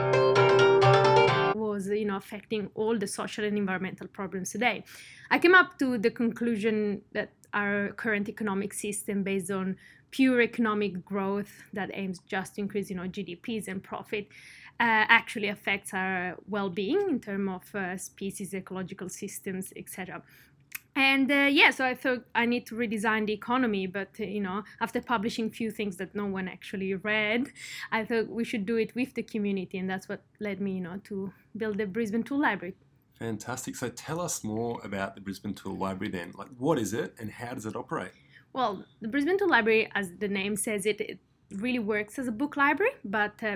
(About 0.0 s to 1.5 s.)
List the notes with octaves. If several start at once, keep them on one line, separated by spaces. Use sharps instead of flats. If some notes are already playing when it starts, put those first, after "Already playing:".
Already playing: C3 E3 G3
C5
C3 E3 G3 A#4
C5
A#4
C3 E3 G3 G4
A4
A4
A#4
D3 F3 A3 G4